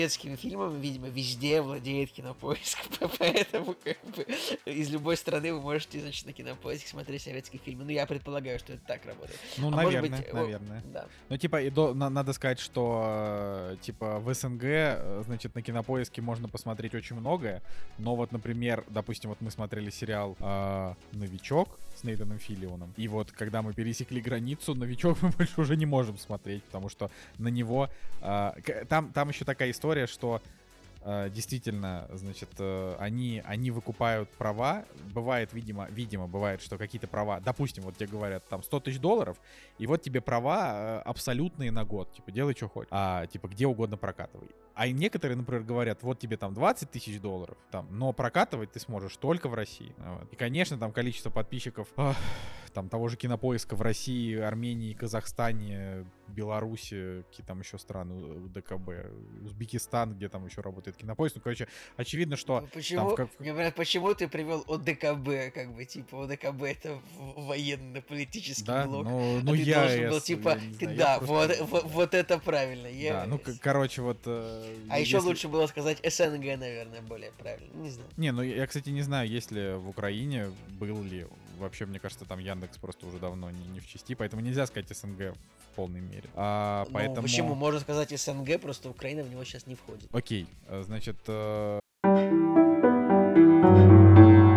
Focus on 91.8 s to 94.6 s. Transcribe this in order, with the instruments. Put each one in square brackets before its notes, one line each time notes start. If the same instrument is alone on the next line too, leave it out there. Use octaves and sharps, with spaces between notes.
[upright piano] G3
E3
E4
B3
G3
E3
[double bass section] G2 [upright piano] F#3
[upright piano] A2
A2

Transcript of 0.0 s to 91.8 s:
фильмами, видимо, везде владеет кинопоиск. Поэтому, как бы, из любой страны вы можете, значит, на кинопоиске смотреть советские фильмы. Ну, я предполагаю, что это так работает. Ну, А наверное, быть, о, наверное. Да. Ну, типа, и до- на- надо сказать, что, э, типа, в СНГ, э, значит, на кинопоиске можно посмотреть очень многое, но вот, например, допустим, вот мы смотрели сериал э, «Новичок» с Нейтаном Филлионом, и вот, когда мы пересекли границу, «Новичок» мы больше уже не можем смотреть, потому что на него... э, там, там еще такая история, что действительно, значит, э, они, они выкупают права. Бывает, видимо, видимо, бывает, что какие-то права, допустим, вот тебе говорят, там, 100 тысяч долларов, и вот тебе права э, абсолютные на год, типа, делай, что хочешь, а, типа, где угодно прокатывай. А некоторые, например, говорят, вот тебе там 20 тысяч долларов, там, но прокатывать ты сможешь только в России. Вот. И, конечно, там количество подписчиков ах, там того же кинопоиска в России, Армении, Казахстане, Беларуси, какие там еще страны, ДКБ, Узбекистан, где там еще работает кинопоиск. Ну, короче, очевидно, что Ну, Почему, в как- мне говорят, почему ты привел ОДКБ, как бы, типа, ОДКБ это военно-политический да, блок. ну, а ну ты я должен был, эс, типа, я знаю, я да, просто- вот, вот, вот это правильно. я Да, ну, короче, вот... э, А еще если- лучше было сказать СНГ, наверное, более правильно. Не знаю. Не, ну я, кстати, не знаю, есть ли в Украине, был ли. Вообще, мне кажется, там Яндекс просто уже давно не, не в части, поэтому нельзя сказать СНГ в полной мере. А, Ну, поэтому... почему? Можно сказать СНГ, просто Украина в него сейчас не входит. Окей, э, значит,